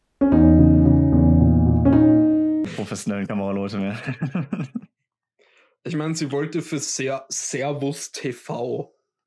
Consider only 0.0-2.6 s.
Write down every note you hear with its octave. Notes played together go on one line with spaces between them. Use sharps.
C#4
E2 D#4
C#3
C#3
E2
A#2
A#2
C#4
A#2 D#4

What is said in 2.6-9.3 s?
professionellen Kameraleute mehr. Ich meine, sie wollte für Ser Servus TV